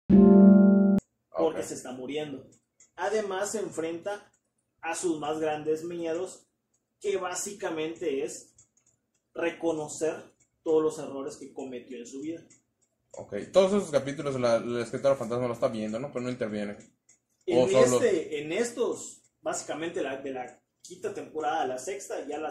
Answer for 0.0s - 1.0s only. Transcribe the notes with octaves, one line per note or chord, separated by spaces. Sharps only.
G3 A3 F4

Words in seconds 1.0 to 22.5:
Ah, Porque se está muriendo. Además se enfrenta a sus más grandes miedos, que básicamente es reconocer todos los errores que cometió en su vida. Ok. Todos esos capítulos la, la escritora fantasma lo está viendo, ¿no? Pero no interviene. En, este, en estos, básicamente la, de la quinta temporada a la sexta, ya la,